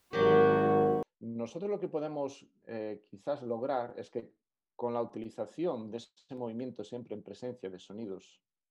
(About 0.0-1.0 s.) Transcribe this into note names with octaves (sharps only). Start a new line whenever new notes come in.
G#1 F#3 F#4 G4 A#4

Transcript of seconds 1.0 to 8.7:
nosotros lo que podemos eh, quizás lograr es que con la utilización de ese movimiento siempre en presencia de sonidos